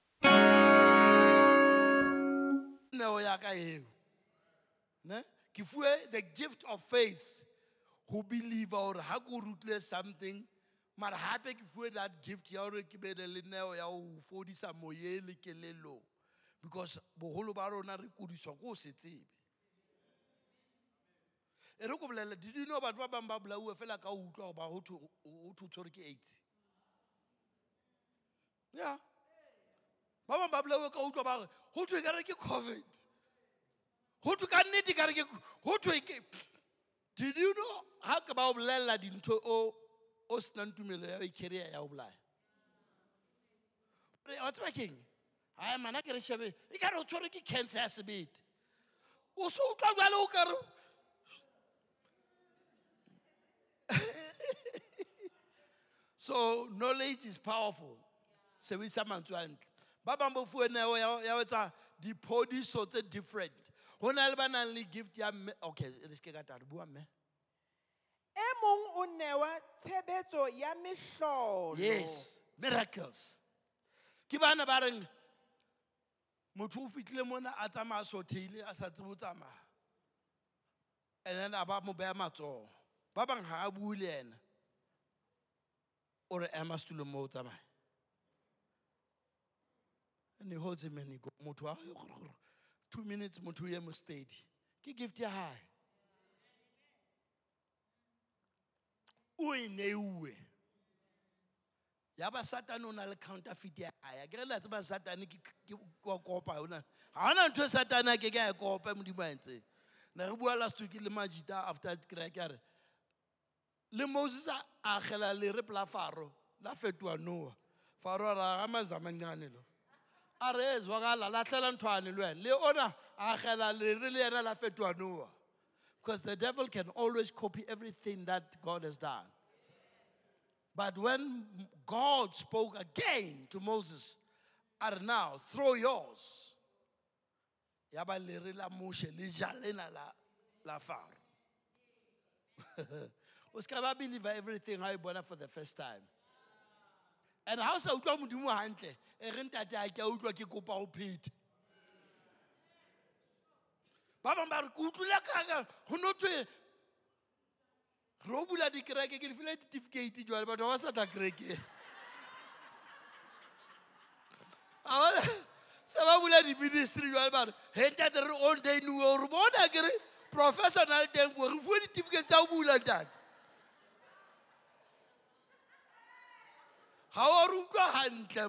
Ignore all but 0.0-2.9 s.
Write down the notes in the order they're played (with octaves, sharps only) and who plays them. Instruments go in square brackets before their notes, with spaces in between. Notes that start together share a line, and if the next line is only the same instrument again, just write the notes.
[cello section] G#3 D#4 [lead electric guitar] C#4 F#4 [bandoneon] C#5